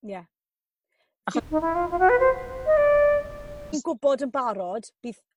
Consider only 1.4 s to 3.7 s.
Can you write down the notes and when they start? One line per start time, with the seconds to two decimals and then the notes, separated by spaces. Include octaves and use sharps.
1.50 D#4
1.61 E4
1.74 F4
1.90 F4
1.99 F#4
2.09 B4
2.19 C5
2.66 D#5
2.76 D5